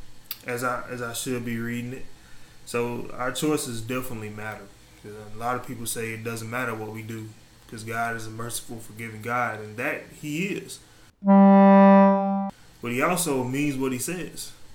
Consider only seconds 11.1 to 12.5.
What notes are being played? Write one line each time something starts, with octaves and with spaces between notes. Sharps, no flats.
G3